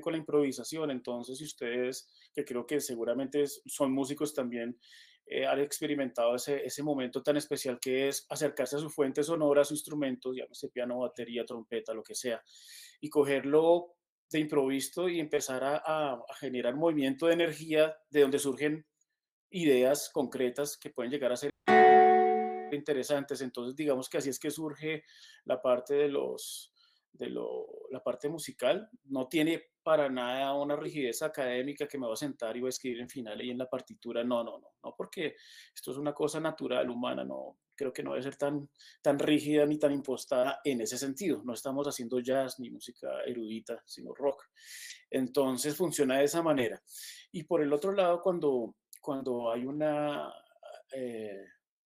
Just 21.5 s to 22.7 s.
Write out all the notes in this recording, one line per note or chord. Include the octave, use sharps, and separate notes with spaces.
A3 F#4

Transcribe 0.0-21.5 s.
con la improvisación. Entonces, si ustedes, que creo que seguramente son músicos también, eh, han experimentado ese, ese, momento tan especial que es acercarse a su fuente sonora, a su instrumento, llámese piano, batería, trompeta, lo que sea, y cogerlo de improviso y empezar a, a generar movimiento de energía de donde surgen ideas concretas que pueden llegar a ser